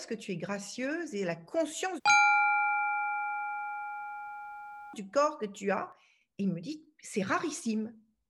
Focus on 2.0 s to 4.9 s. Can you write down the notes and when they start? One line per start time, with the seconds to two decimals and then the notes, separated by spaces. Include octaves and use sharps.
2.06 G#5 F6 D7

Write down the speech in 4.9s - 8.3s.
du corps que tu as. Et il me dit, c'est rarissime.